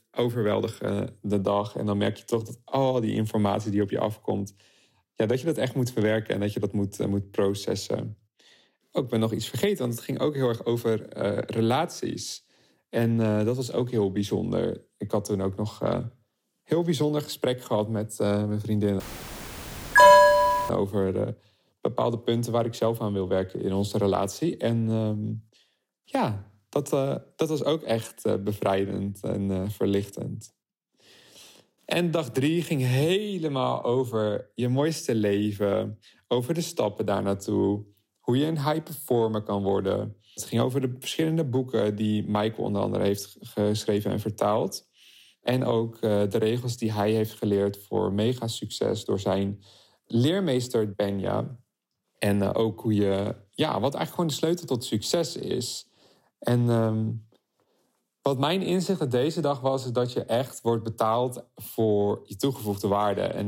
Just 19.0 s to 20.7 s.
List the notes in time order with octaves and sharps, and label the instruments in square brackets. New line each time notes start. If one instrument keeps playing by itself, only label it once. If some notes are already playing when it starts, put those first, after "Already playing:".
[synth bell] D5 B5 G#6